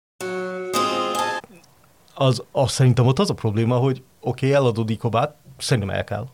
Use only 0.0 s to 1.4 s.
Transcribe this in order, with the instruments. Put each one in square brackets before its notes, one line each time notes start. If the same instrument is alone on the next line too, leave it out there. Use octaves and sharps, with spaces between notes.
[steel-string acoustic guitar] F#3
[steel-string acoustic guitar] G#3 C4 F4 [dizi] D#6
[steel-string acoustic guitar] D#5 A5 [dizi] G#5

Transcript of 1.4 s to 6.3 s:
az, az szerintem ott az a probléma, hogy oké, okay, eladod Ikobát, szerintem el kell.